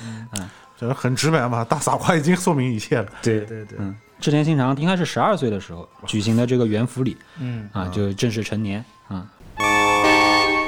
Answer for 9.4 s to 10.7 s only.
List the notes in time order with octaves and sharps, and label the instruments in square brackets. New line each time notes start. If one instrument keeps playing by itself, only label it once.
[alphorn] G#2 [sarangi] A5 [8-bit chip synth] C#6 D6
[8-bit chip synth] D#4 G4 [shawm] C#6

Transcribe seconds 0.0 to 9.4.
嗯，就是很直白嘛，大傻瓜已经说明一切了。对对对，嗯，织田信长应该是十二岁的时候举行的这个元服礼嗯啊，就正式成年啊。